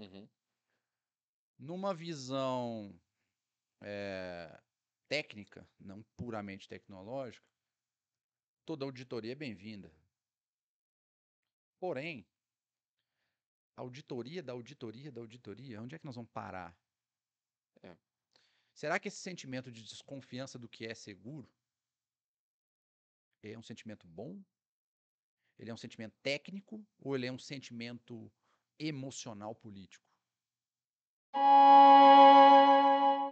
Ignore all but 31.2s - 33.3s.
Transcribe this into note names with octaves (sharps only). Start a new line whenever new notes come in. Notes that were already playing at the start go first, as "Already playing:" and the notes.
C#4 G#5 B5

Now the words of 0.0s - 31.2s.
Uhum. Numa visão eh, técnica, não puramente tecnológica, toda auditoria é bem-vinda. Porém, auditoria da auditoria da auditoria, onde é que nós vamos parar? É. Será que esse sentimento de desconfiança do que é seguro é um sentimento bom? Ele é um sentimento técnico ou ele é um sentimento emocional político?